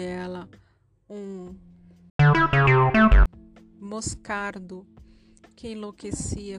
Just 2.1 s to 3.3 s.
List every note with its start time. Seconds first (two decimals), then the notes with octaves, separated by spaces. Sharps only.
2.19 D3
2.35 E4
2.53 C#3
2.67 C3
2.94 A3
3.11 G1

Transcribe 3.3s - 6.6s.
moscardo que enlouquecia